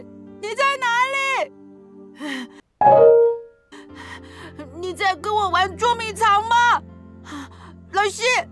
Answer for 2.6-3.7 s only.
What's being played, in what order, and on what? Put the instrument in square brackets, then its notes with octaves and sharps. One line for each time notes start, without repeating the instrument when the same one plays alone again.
[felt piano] G#5
C#5
D#5
A#4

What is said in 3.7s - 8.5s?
你在跟我玩捉迷藏吗？莱西，